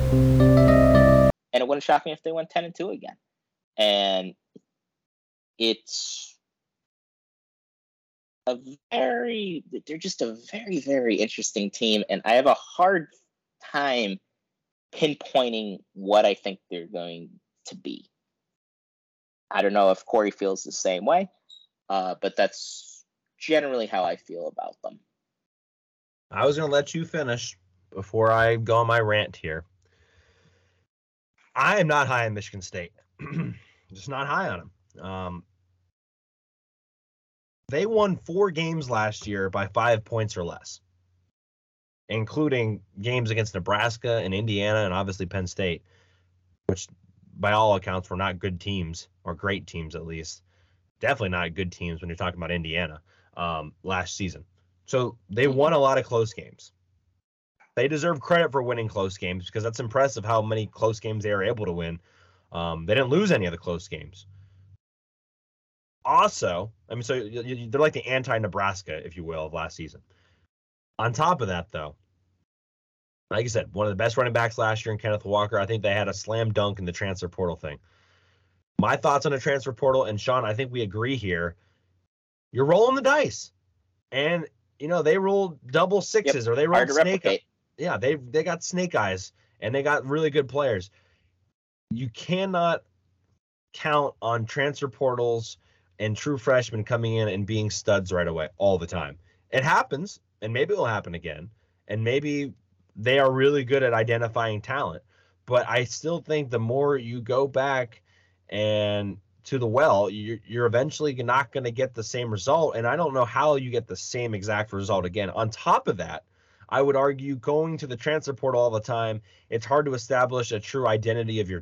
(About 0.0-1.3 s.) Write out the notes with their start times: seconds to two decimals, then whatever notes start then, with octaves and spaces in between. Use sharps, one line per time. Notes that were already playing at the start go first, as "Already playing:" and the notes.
Already playing: C2 C3 C5
0.13 C3
0.40 C3 D5
0.57 E5
0.68 C2 D#5
0.95 C2 D5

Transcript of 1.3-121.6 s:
and it wouldn't shock me if they went ten and two again. And it's a very they're just a very very interesting team and i have a hard time pinpointing what I think they're going to be. I don't know if Corey feels the same way, uh, but that's generally how I feel about them. I was going to let you finish before I go on my rant here. I am not high on Michigan State. Just not high on them. Um, they won four games last year by five points or less including games against Nebraska and Indiana and obviously Penn State, which by all accounts were not good teams or great teams at least. Definitely not good teams when you're talking about Indiana um, last season. So they won a lot of close games. They deserve credit for winning close games because that's impressive how many close games they are able to win. Um, they didn't lose any of the close games. Also, I mean, so they're like the anti-Nebraska, if you will, of last season. On top of that, though, like I said, one of the best running backs last year in Kenneth Walker. I think they had a slam dunk in the transfer portal thing. My thoughts on the transfer portal, and Sean, I think we agree here. You're rolling the dice, and you know they roll double sixes yep. or they roll snake. Replicate. Yeah, they they got snake eyes, and they got really good players. You cannot count on transfer portals and true freshmen coming in and being studs right away all the time. It happens and maybe it will happen again. And maybe they are really good at identifying talent. But I still think the more you go back and to the well, you're, you're eventually not going to get the same result. And I don't know how you get the same exact result again. On top of that, I would argue going to the transfer portal all the time, it's hard to establish a true identity of your